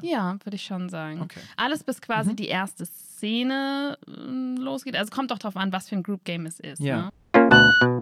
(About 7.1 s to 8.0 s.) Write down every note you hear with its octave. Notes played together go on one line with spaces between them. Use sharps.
A#3 C#4 F4
D2 B2 A5 F#6
B2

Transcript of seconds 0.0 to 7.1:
Ja, würde ich schon sagen. Okay. Alles bis quasi mhm. die erste Szene äh, losgeht. Also kommt doch darauf an, was für ein Group Game es ist. Ja.